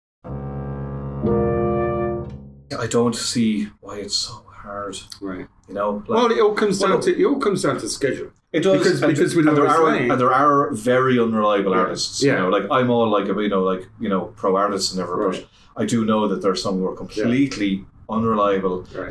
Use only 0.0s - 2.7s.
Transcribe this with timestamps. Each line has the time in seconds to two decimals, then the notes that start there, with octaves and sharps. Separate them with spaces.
0.24 C#2 C3
1.23 E1 F4 A#4 D5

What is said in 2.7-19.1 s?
Yeah, I don't see why it's so hard. Right. You know, like, Well, it all comes down Well, to it all comes down to schedule. it does because- and, because and there are and there are very unreliable Yeah. artists. Yeah. You know, like I'm all like you know like you know pro artists and everything. Right. I do know that there's some who are completely unreliable, Right.